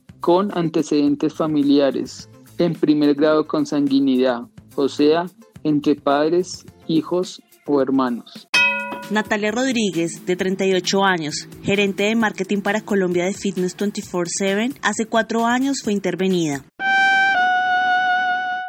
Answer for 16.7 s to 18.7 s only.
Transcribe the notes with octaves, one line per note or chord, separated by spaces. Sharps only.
G5
F#5